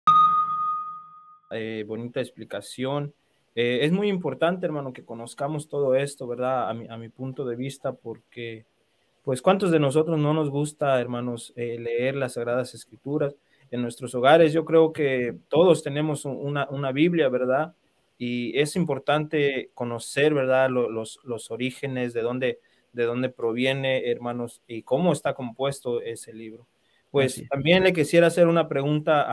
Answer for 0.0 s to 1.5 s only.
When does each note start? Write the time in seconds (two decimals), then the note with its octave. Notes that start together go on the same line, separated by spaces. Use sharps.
0.07 D#6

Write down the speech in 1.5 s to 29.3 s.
eh, bonita explicación. Es muy importante, hermano, que conozcamos todo esto, ¿verdad? A mi, a mi, punto de vista, porque, pues, ¿cuántos de nosotros no nos gusta, hermanos, leer las Sagradas Escrituras en nuestros hogares? Yo creo que todos tenemos una, una Biblia, ¿verdad? Y es importante conocer, ¿verdad? Los, los orígenes, de dónde, de dónde proviene, hermanos, y cómo está compuesto ese libro. Pues también le quisiera hacer una pregunta